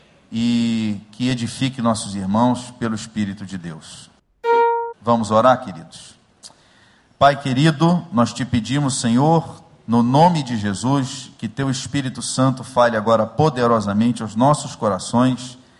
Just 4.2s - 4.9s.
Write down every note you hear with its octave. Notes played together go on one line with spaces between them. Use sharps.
A#4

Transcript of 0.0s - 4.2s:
e que edifique nossos irmãos pelo Espírito de Deus.